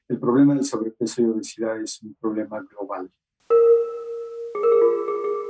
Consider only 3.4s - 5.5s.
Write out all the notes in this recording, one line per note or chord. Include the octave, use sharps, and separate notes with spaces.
A#4
G#4
A#4
G#4
F4
G#4
G#4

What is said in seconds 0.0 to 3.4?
El problema del sobrepeso y obesidad es un problema global.